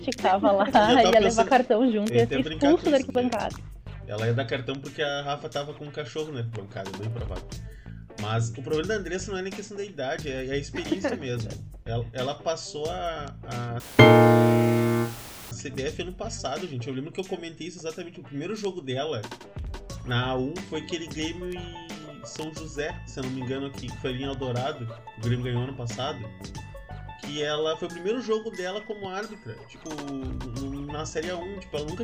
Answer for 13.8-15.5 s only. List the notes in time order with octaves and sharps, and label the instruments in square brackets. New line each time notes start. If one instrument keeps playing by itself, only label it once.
[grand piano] A#2 D#4 A4 C7 G7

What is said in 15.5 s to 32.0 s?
CBF ano passado, gente. Eu lembro que eu comentei isso exatamente. O primeiro jogo dela na A1 foi aquele Grêmio e São José, se eu não me engano, aqui, que foi ali em Eldorado. O Grêmio ganhou ano passado. Que ela foi o primeiro jogo dela como árbitra, tipo, na Série A1. Tipo, ela nunca